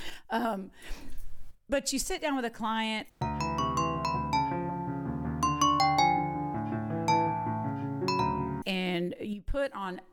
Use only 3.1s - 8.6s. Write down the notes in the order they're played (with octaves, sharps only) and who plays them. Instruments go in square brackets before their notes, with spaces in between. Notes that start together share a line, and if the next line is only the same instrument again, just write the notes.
[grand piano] D2 [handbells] A#5
[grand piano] E3 [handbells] B5
[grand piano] C3 [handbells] C#6
[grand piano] E3 [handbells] C6
[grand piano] E3
[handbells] B5
[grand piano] D2
[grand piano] C#3 [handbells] A5
[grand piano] F3
F3
C#3
D#2
D#2
[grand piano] D3 [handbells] C6
[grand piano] D4 [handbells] C#6
[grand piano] D3 [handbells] G5
[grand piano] F3 [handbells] G#5
[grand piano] D3
D3
A2
A2
E3
[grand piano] E3 [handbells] A5
[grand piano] E3
A2
C#3
C#3
F#3
[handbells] B5
[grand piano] D2 [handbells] A#5
[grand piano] C#3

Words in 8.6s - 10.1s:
and you put on